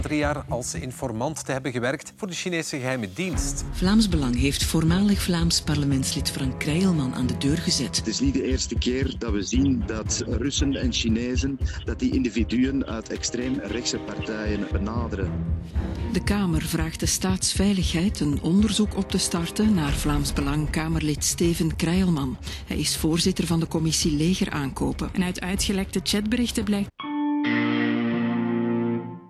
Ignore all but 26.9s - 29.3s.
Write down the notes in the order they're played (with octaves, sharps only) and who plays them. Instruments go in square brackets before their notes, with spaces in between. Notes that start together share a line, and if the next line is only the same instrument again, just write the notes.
[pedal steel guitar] D4 C#6
[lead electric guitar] A#2
[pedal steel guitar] F3 C4